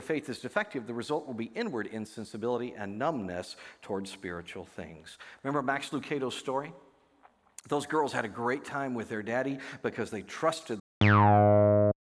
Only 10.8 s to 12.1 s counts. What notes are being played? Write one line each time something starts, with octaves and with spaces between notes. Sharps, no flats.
G#2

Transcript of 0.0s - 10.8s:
faith is defective, the result will be inward insensibility and numbness towards spiritual things. Remember Max Lucado's story? Those girls had a great time with their daddy because they trusted